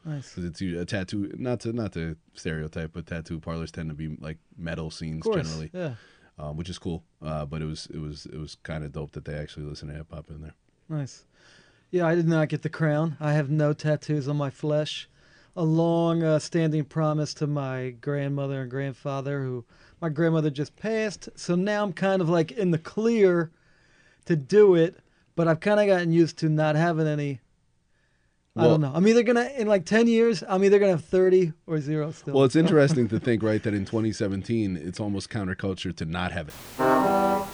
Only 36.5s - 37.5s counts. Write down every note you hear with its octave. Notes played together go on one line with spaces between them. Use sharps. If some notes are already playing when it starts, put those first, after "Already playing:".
C3 D#3 C4
E2 G3